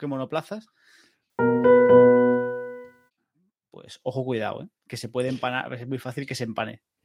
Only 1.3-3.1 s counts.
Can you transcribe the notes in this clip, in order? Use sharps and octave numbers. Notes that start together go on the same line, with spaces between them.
B2 A#4
B4
B2 B4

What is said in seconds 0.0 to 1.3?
qué monoplazas,